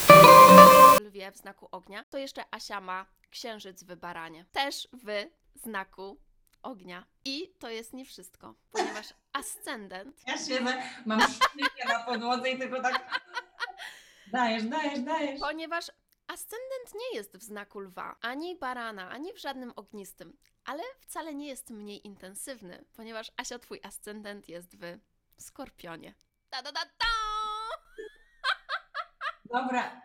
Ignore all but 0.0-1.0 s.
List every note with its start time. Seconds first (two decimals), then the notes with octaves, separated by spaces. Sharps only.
0.10 E3 G3 D5
0.24 B4
0.28 C5
0.48 F#2 C5
0.58 D5
0.67 C5